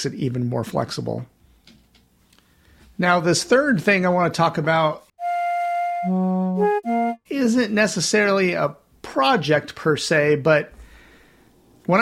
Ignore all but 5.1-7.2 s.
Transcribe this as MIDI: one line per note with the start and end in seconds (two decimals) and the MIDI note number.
5.20 6.06 77
6.03 6.63 54
6.57 6.78 68
6.85 7.10 58
6.85 7.10 77